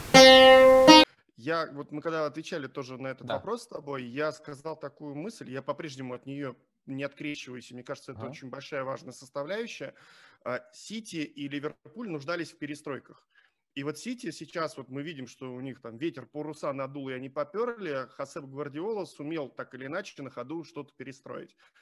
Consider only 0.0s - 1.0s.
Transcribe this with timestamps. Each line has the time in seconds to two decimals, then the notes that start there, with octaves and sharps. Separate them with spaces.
0.14 C4
0.88 D#4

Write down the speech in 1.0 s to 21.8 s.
Я, вот мы когда отвечали тоже на этот да. вопрос с тобой, я сказал такую мысль, я по-прежнему от нее не открещиваюсь, и мне кажется, это ага. очень большая важная составляющая. А, Сити и Ливерпуль нуждались в перестройках. И вот Сити сейчас, вот мы видим, что у них там ветер паруса надул, и они поперли. Хасеп Гвардиола сумел так или иначе на ходу что-то перестроить.